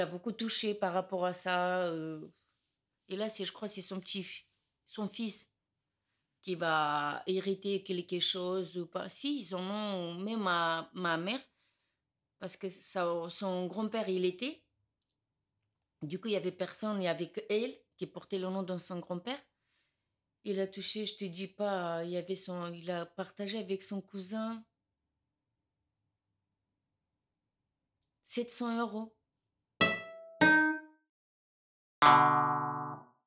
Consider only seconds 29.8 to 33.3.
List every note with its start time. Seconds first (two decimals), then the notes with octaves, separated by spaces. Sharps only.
29.81 E5
30.41 D#4
32.02 B2 D3